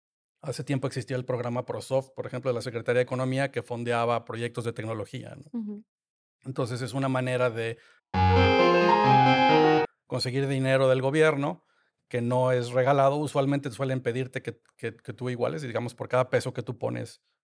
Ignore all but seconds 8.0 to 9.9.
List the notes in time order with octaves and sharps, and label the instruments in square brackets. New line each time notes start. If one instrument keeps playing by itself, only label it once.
[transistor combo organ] F#2 [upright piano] G#5
[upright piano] A#4
[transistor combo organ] C4
[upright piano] G#4
[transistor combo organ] F3 [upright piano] C5
[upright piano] C5
[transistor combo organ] G#3
[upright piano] A#5
[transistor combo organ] C3 [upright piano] G#5
[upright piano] F#5
[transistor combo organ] C4
[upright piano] G#5
[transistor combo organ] D#3 [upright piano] A#4
[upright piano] F#4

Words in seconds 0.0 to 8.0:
Hace tiempo existía el programa ProSoft, por ejemplo, de la Secretaría de Economía, que fondeaba proyectos de tecnología. Entonces es una manera de